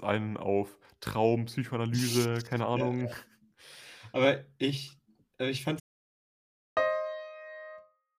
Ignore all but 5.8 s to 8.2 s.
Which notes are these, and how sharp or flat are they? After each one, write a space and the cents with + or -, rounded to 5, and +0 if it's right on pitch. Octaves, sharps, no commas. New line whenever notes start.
C5 +15 D#5 +0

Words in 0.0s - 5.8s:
einen auf Traum, Psychoanalyse, keine Ahnung. ja. aber ich, ich fand